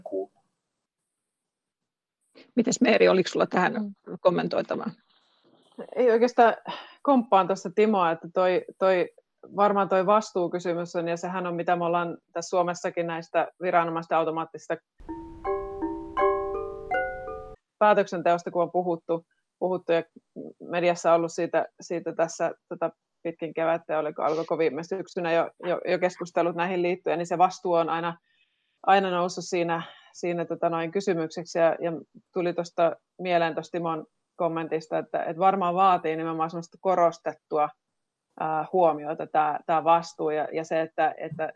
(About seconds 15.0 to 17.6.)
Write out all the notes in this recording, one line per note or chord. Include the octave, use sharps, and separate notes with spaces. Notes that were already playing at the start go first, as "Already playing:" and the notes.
E4
G4 D5 G5 C6
E4
G4 D5 G5 C6
A4
C5 F#5
A4